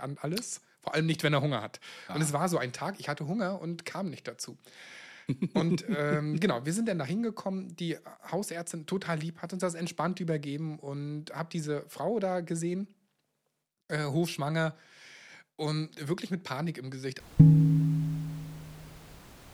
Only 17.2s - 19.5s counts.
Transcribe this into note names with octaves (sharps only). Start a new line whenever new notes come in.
D#3 C#4